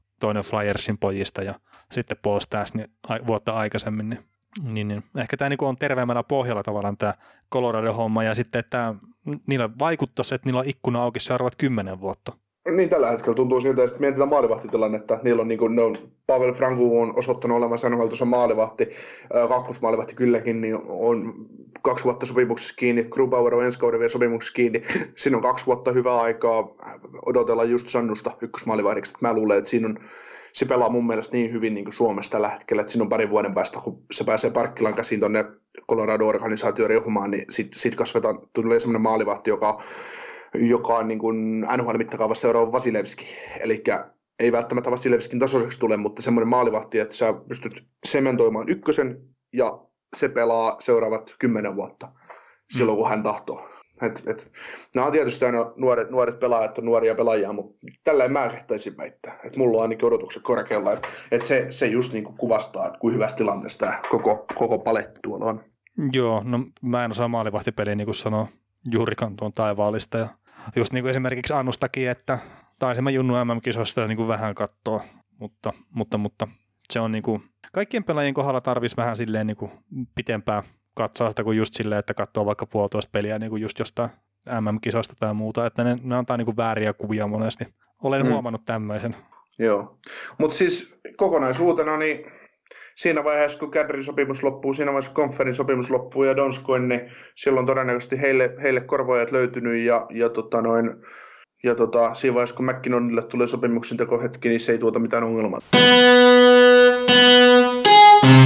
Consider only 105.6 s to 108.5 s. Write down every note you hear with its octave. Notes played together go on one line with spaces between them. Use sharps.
B3
B3
G#4
C3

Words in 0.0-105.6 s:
toinen Flyersin pojista ja sitten pois tästä niin vuotta aikaisemmin, niin, niin, niin. ehkä tämä niin on terveemmällä pohjalla tavallaan tämä Colorado-homma ja sitten, että niillä vaikuttaisi, että niillä on ikkuna auki seuraavat kymmenen vuotta. Niin tällä hetkellä tuntuu siltä, että mietitään maalivahtitilannetta. Niillä on, niin kuin, ne on, Pavel Franku on osoittanut olevansa NHL tuossa maalivahti, kakkosmaalivahti kylläkin, niin on kaksi vuotta sopimuksessa kiinni, Grubauer on ensi kauden vielä sopimuksessa kiinni. Siinä on kaksi vuotta hyvää aikaa odotella just Sannusta ykkösmaalivahdiksi. Mä luulen, että siinä on, se pelaa mun mielestä niin hyvin niin kuin Suomessa tällä hetkellä, että siinä on parin vuoden päästä, kun se pääsee Parkkilan käsiin tuonne Colorado-organisaatioon riehumaan, niin sitten sit kasvetaan, tulee semmoinen maalivahti, joka joka on niin kuin NHL-mittakaavassa seuraava Vasilevski. Eli ei välttämättä Vasilevskin tasoiseksi tule, mutta semmoinen maalivahti, että sä pystyt sementoimaan ykkösen ja se pelaa seuraavat kymmenen vuotta silloin, kun hän tahtoo. Et, et, nämä on tietysti aina nuoret, nuoret pelaajat on nuoria pelaajia, mutta tällä mä kehtaisin väittää. Että mulla on ainakin odotukset korkealla. Että et se, se just niin kuin kuvastaa, että kuinka hyvässä tilanteessa koko, koko paletti tuolla on. Joo, no mä en osaa maalivahtipeliä niin kuin sanoa juurikaan tuon taivaallista. Ja just niin kuin esimerkiksi Annustakin, että taisimme Junnu MM-kisoista niin kuin vähän katsoa, mutta, mutta, mutta se on niin kuin, kaikkien pelaajien kohdalla tarvitsisi vähän silleen niin kuin pitempää katsausta kuin just silleen, että katsoo vaikka puolitoista peliä niin kuin just jostain MM-kisosta tai muuta, että ne, ne antaa niin kuin vääriä kuvia monesti. Olen hmm. huomannut tämmöisen. Joo, mutta siis kokonaisuutena niin siinä vaiheessa, kun Cadrin sopimus loppuu, siinä vaiheessa, kun Conferin sopimus loppuu ja Donskoin, niin silloin todennäköisesti heille, heille korvaajat löytynyt ja, ja tota noin, ja tota, siinä vaiheessa, kun McKinnonille tulee sopimuksen tekohetki, niin se ei tuota mitään ongelmaa